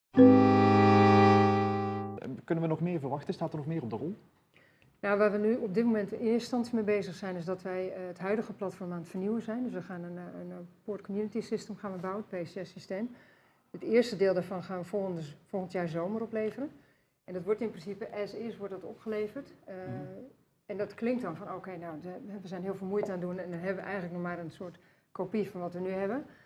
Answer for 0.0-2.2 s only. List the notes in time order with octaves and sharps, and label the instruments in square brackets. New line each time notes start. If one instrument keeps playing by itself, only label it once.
[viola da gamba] G#2 G4 [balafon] C4 B4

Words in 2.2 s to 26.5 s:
kunnen we nog meer verwachten? Staat er nog meer op de rol? Nou, waar we nu op dit moment in eerste instantie mee bezig zijn, is dat wij eh, het huidige platform aan het vernieuwen zijn. Dus we gaan een, eh, een, een Port Community System gaan we bouwen, het PCS-systeem. Het eerste deel daarvan gaan we volgend jaar zomer opleveren. En dat wordt in principe as is, wordt dat opgeleverd. Eh, En dat klinkt dan van, oké, nou, we zijn heel veel moeite aan het doen en dan hebben we eigenlijk nog maar een soort kopie van wat we nu hebben.